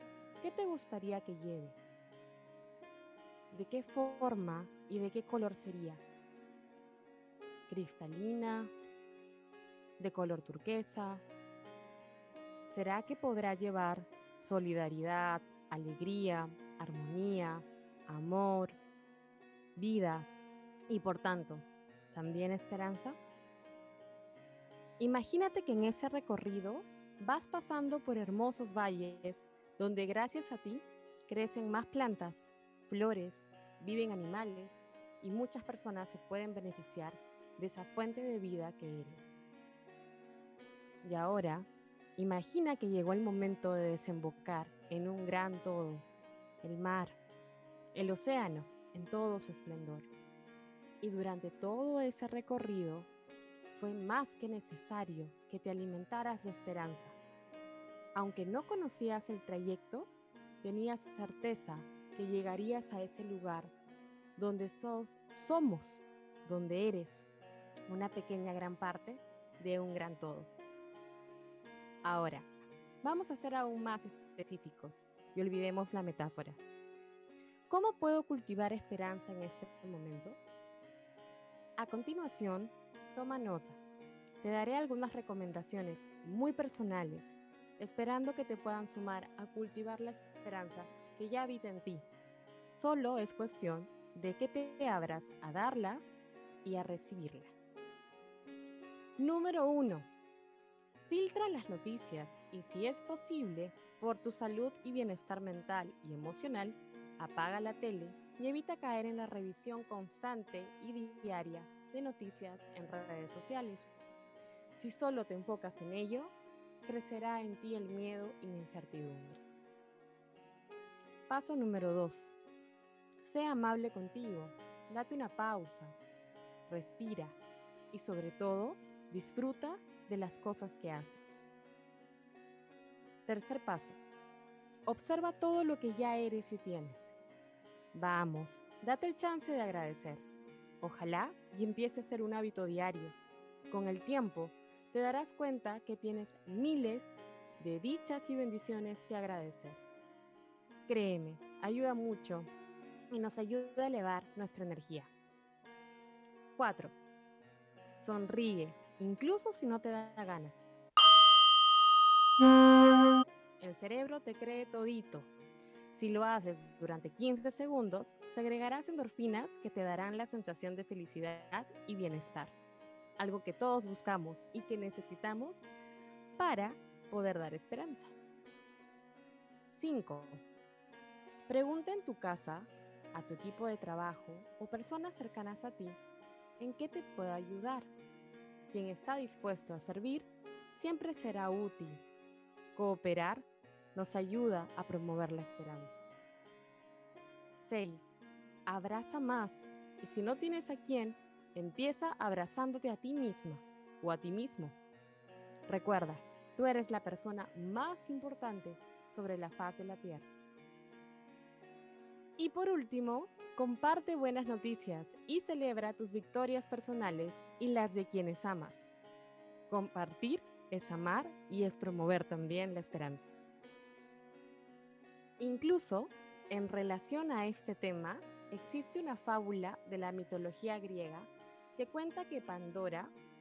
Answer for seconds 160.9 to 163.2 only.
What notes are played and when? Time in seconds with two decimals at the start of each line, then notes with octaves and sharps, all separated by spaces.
160.97 D#6 G7
162.39 C4